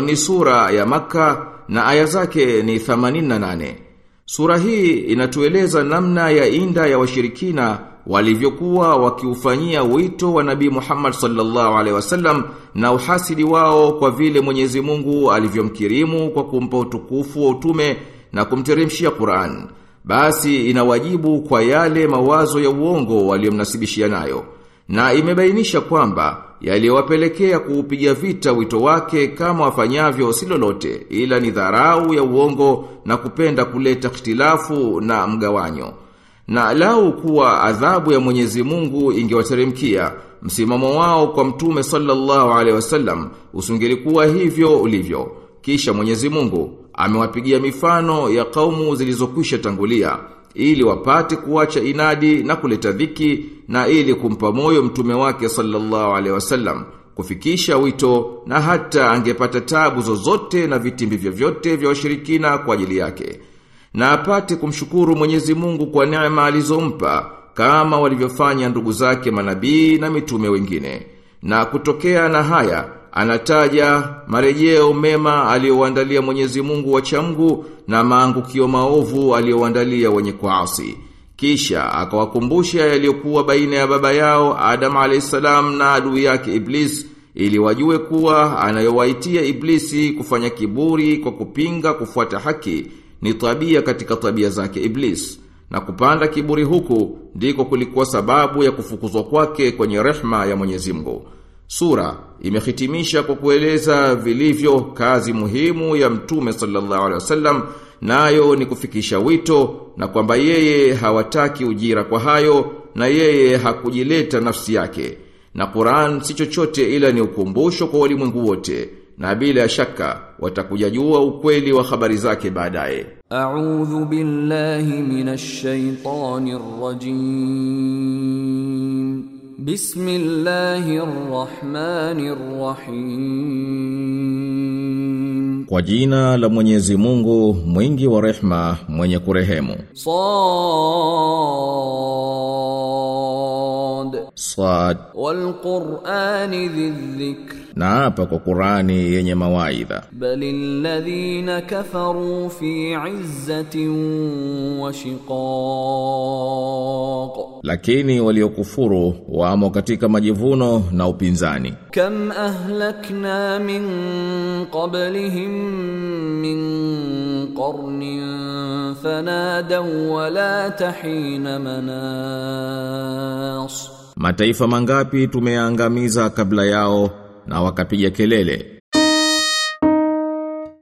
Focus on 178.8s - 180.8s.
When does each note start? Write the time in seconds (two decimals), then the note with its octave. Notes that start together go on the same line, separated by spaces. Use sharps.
178.94 D#4 D#5
179.82 D#4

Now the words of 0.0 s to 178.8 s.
ni sura ya Maka na aya zake ni 88. Sura hii inatueleza namna ya inda ya washirikina walivyokuwa wakiufanyia wito wa Nabii Muhammad sallallahu alaihi wasallam na uhasidi wao kwa vile Mwenyezi Mungu alivyomkirimu kwa kumpa utukufu wa utume na kumteremshia Qur'an. Basi inawajibu kwa yale mawazo ya uongo waliomnasibishia nayo. Na imebainisha kwamba yaliyowapelekea kuupiga vita wito wake kama wafanyavyo si lolote ila ni dharau ya uongo na kupenda kuleta ikhtilafu na mgawanyo. Na lau kuwa adhabu ya Mwenyezi Mungu ingewateremkia, msimamo wao kwa Mtume sallallahu alaihi wasallam usingelikuwa hivyo ulivyo. Kisha Mwenyezi Mungu amewapigia mifano ya kaumu zilizokwisha tangulia ili wapate kuacha inadi na kuleta dhiki na ili kumpa moyo mtume wake sallallahu alaihi wasallam kufikisha wito na hata angepata tabu zozote na vitimbi vyovyote vya washirikina kwa ajili yake na apate kumshukuru Mwenyezi Mungu kwa neema alizompa kama walivyofanya ndugu zake manabii na mitume wengine. Na kutokea na haya anataja marejeo mema aliyowaandalia Mwenyezi Mungu wachamgu na maangukio maovu aliyowaandalia wenye kuasi. Kisha akawakumbusha yaliyokuwa baina ya baba yao Adam alayhisalam na adui yake Iblis ili wajue kuwa anayowaitia Iblisi kufanya kiburi kwa kupinga kufuata haki ni tabia katika tabia zake Iblis. Na kupanda kiburi huku ndiko kulikuwa sababu ya kufukuzwa kwake kwenye rehma ya Mwenyezi Mungu. Sura imehitimisha kwa kueleza vilivyo kazi muhimu ya Mtume sallallahu alaihi wasallam nayo ni kufikisha wito na kwamba yeye hawataki ujira kwa hayo na yeye hakujileta nafsi yake. Na Qur'an si chochote ila ni ukumbusho kwa walimwengu wote na bila shaka watakujajua ukweli wa habari zake baadaye. A'udhu billahi minash shaitani rajim. Kwa jina la Mwenyezi Mungu, mwingi wa rehma, mwenye kurehemu. Sad. Sad. Wal Qur'ani dhikr. Na hapa kwa Qur'ani yenye mawaidha. Balil ladhina kafaru fi 'izzatin wa shiqaq. Lakini waliokufuru wamo katika majivuno na upinzani. Kam ahlakna min qablihim min qarnin fanadaw wa la tahina manas. Mataifa mangapi tumeangamiza kabla yao na wakapiga kelele